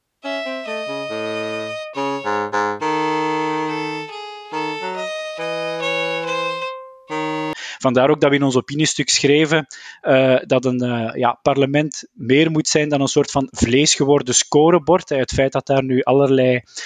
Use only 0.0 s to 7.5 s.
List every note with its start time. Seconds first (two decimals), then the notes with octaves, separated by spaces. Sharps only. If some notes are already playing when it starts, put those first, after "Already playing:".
0.24 C#4 E5
0.46 C4
0.67 A3 D#5
0.88 C#3
1.10 A2
1.95 C#3 C#5
2.25 G#2
2.53 G#2
2.81 D#3 A4
3.67 A4
4.11 G#4
4.52 D#3 A4
4.82 F#3
4.96 D#5
5.39 E3 D#5
5.82 C#5
6.25 C5
7.10 D#3 C#5